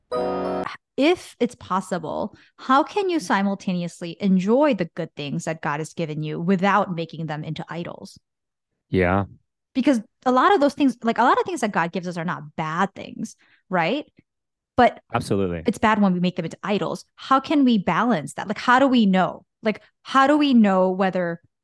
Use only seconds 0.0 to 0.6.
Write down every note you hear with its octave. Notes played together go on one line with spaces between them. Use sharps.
E2 C#3 F#3 B4 D#5
C#5 E5